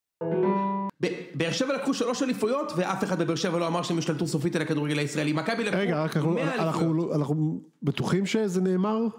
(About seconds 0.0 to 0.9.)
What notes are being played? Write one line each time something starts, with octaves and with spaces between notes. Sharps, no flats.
E3
F#3
G3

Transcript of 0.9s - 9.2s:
באר שבע לקחו שלוש אליפויות ואף אחד בבאר שבע לא אמר שהם השתלטו סופית על הכדורגל הישראלי. מכבי לקחו רגע, רק אנחנו- 100 אנחנו אליפויות. לא- אנחנו בטוחים שזה נאמר?